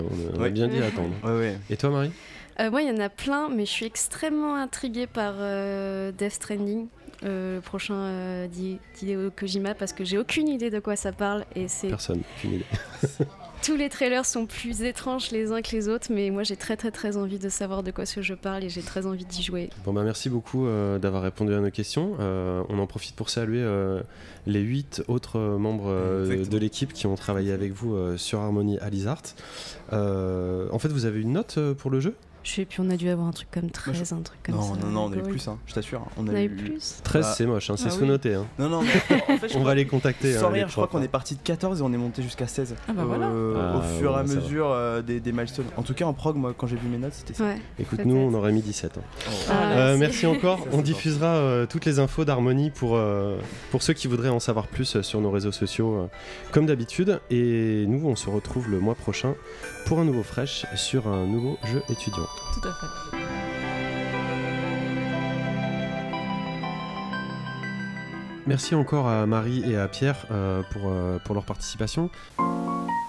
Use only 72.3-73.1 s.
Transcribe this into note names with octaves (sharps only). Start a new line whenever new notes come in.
F3 A#3 C#4 C6
C#6
A#5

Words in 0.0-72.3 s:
On a, on a Ouais. bien dit attendre. Ouais, ouais. Et toi, Marie? Euh, moi, il y en a plein, mais je suis extrêmement intriguée par euh, Death Stranding, euh, le prochain euh, d'Hideo Kojima, parce que j'ai aucune idée de quoi ça parle et c'est Personne, aucune idée. tous les trailers sont plus étranges les uns que les autres, mais moi j'ai très très très envie de savoir de quoi ce jeu parle et j'ai très envie d'y jouer. Bon bah merci beaucoup euh, d'avoir répondu à nos questions. Euh, on en profite pour saluer euh, les huit autres membres euh, de l'équipe qui ont travaillé avec vous euh, sur Harmony Alizart. Euh, en fait, vous avez une note pour le jeu? Je sais plus, on a dû avoir un truc comme 13, un truc comme Non, ça. non, non, on a eu plus, hein, je t'assure. On On a eu plus 13, Bah, c'est moche, hein, c'est ah sous oui. noté. hein. Non, non, mais en fait, je On va les contacter. Sans hein, les rire, je crois qu'on hein. est parti de 14 et on est monté jusqu'à 16 Ah bah voilà. euh, Ah, au fur et ouais, à mesure euh, des, des milestones. En tout cas, en prog, moi, quand j'ai vu mes notes, c'était ça. Ouais. Écoute, nous, on aurait mis 17. hein. Ah, Euh, merci. merci encore. Ça, On diffusera euh, toutes les infos d'Harmonie pour, euh, pour ceux qui voudraient en savoir plus sur nos réseaux sociaux, comme d'habitude. Et nous, on se retrouve le mois prochain pour un nouveau Fresh sur un nouveau jeu étudiant. Tout à fait. Merci encore à Marie et à Pierre euh, pour, euh, pour leur participation.